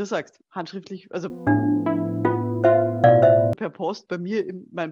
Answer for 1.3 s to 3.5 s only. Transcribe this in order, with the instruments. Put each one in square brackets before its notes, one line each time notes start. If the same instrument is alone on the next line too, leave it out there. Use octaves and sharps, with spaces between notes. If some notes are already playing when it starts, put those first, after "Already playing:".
Already playing: [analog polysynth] F3 B3
[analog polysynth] A2 [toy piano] D4
[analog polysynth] E4
[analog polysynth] B3 [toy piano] F4
[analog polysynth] F4 [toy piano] C5 E5
[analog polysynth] B2 [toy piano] D5 F5
[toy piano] C5 E5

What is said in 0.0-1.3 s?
sagst, handschriftlich, also